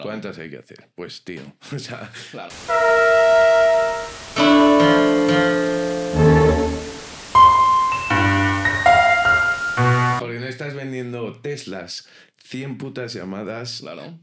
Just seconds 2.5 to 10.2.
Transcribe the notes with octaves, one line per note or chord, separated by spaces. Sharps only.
A#4 E5
A3 D4 E4
F3
F3
D#2 C#4 A4
C6
E7
G2
A#6
F5
F6
B2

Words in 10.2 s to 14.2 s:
porque no estás vendiendo Teslas, 100 putas llamadas, Claro.